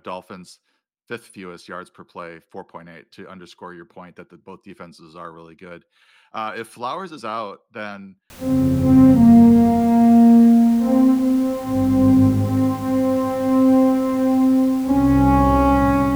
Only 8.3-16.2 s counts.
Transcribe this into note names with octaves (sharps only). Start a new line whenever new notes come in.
G1 F2 C#3 C4
C4
A#3
C4
C4
G#1 G2
C4
C2 C3 C#4